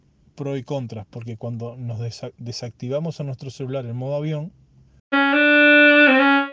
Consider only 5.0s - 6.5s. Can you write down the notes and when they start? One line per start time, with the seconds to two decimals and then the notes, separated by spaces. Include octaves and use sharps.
5.13 C#4
5.34 D4
6.08 C4
6.19 C#4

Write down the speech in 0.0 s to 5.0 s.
pro y contras, porque cuando nos desactivamos a nuestro celular en modo avión,